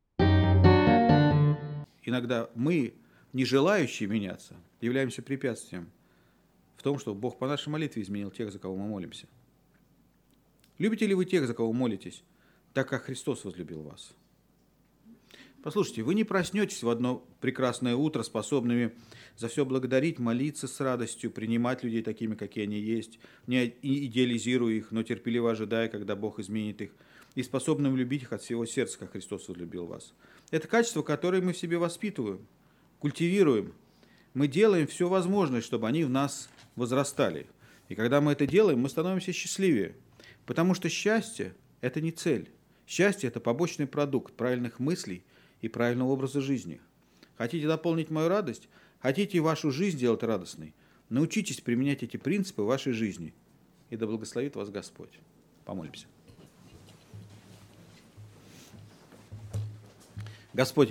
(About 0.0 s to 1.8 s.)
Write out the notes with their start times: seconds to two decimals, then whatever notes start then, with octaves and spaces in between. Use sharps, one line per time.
0.19 F#2 D#4 G4
0.43 F#2
0.64 F#3 D4 F#4
0.87 A#3
1.09 D3 D4
1.31 D3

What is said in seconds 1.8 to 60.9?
иногда мы, не желающие меняться, являемся препятствием в том, что Бог по нашей молитве изменил тех, за кого мы молимся. Любите ли вы тех, за кого молитесь, так как Христос возлюбил вас? Послушайте, вы не проснетесь в одно прекрасное утро, способными за все благодарить, молиться с радостью, принимать людей такими, какие они есть, не идеализируя их, но терпеливо ожидая, когда Бог изменит их, и способным любить их от всего сердца, как Христос возлюбил вас. Это качество, которое мы в себе воспитываем, культивируем. Мы делаем все возможное, чтобы они в нас возрастали. И когда мы это делаем, мы становимся счастливее– Потому что счастье– это не цель. Счастье– это побочный продукт правильных мыслей и правильного образа жизни. Хотите дополнить мою радость? Хотите вашу жизнь сделать радостной? Научитесь применять эти принципы в вашей жизни. И да благословит вас Господь. Помолимся. Господь,